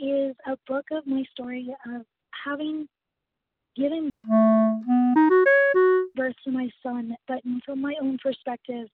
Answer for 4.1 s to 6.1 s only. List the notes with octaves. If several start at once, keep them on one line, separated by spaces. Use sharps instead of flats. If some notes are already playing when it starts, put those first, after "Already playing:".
A3
B3
D#4
F#4
C#5
F#4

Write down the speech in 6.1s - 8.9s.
birth to my son, but from my own perspective